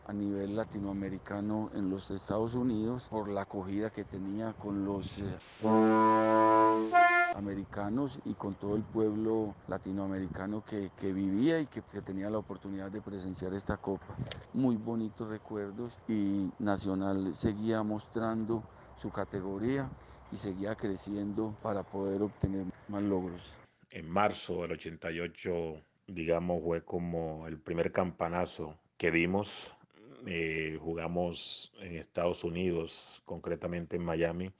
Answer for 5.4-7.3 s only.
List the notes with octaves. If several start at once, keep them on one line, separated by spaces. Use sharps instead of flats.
A2
F4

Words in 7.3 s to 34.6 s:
americanos y con todo el pueblo latinoamericano que, que vivía y que, que tenía la oportunidad de presenciar esta copa. Muy bonitos recuerdos y Nacional seguía mostrando su categoría y seguía creciendo para poder obtener más logros. En marzo del 88 digamos, fue como el primer campanazo que dimos. Eh, jugamos en Estados Unidos, concretamente en Miami.